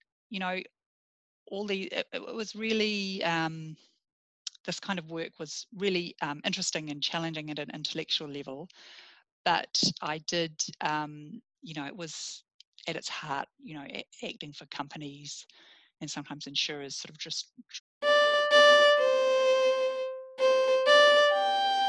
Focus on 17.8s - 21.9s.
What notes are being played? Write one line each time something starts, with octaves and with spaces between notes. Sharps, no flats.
D5
D5
C5
C5
D5
G5